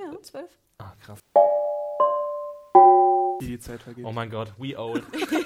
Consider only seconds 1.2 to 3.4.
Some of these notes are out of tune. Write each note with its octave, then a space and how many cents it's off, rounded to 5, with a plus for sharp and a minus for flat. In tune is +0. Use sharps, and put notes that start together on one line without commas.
D5 +0 F5 -45 G#5 +0
D5 +0 C6 +0
F#4 -30 C#5 +0 G5 +0